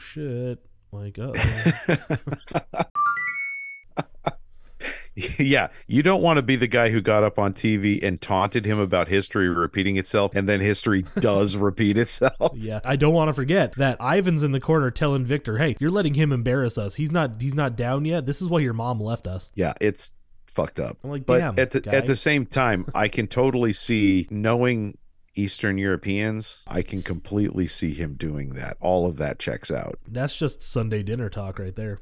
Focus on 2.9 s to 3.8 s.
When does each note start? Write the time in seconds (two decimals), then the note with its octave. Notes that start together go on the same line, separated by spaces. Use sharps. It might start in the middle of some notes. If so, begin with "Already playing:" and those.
2.95 D6
3.06 F6
3.17 B6
3.27 C#7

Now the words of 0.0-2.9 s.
shit." Like, oh,